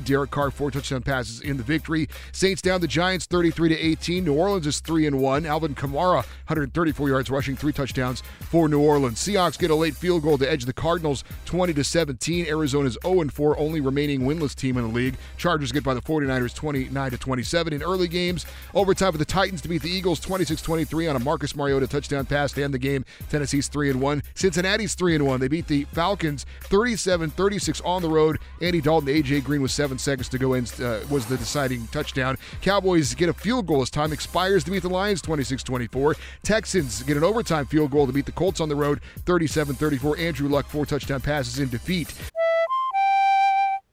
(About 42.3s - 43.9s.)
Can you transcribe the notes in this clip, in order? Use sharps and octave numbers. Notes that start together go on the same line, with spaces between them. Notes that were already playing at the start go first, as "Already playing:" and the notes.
E5
C6
G5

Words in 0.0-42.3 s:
Derek Carr, four touchdown passes in the victory. Saints down the Giants 33 18. New Orleans is 3 and 1. Alvin Kamara, 134 yards rushing, three touchdowns for New Orleans. Seahawks get a late field goal to edge the Cardinals 20 to 17. Arizona's 0 and 4, only remaining winless team in the league. Chargers get by the 49ers 29 to 27. In early games, overtime for the Titans to beat the Eagles 26 23 on a Marcus Mariota touchdown pass to end the game. Tennessee's 3 and 1. Cincinnati's 3 and 1. They beat the Falcons 37 36 on the road. Andy Dalton, AJ Green with seven seconds to go in uh, was the deciding touchdown. Cowboys get a field goal as time expires to beat the Lions 26 24. Texans get an overtime field goal to beat the Colts on the road 37 34. Andrew Luck, four touchdown passes in defeat.